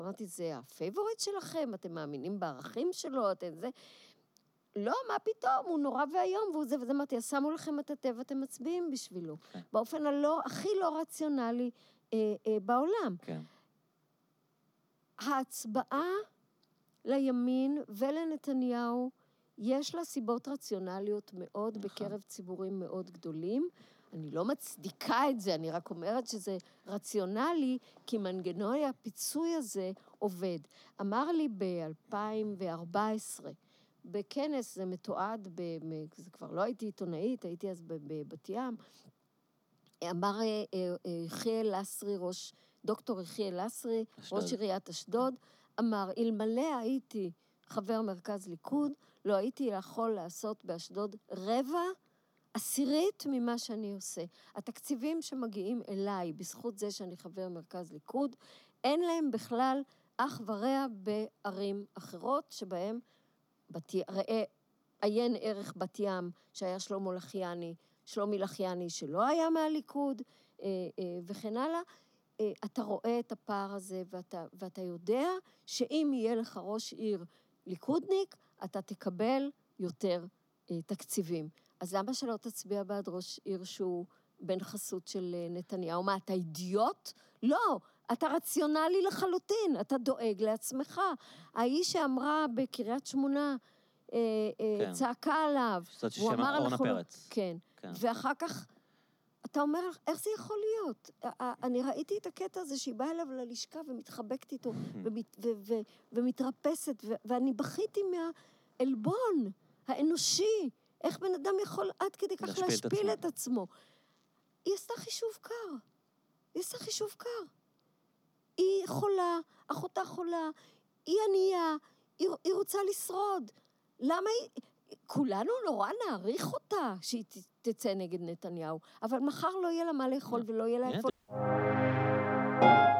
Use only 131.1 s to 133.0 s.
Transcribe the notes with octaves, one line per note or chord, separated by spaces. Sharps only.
G#2 C3 C4
F5 G#5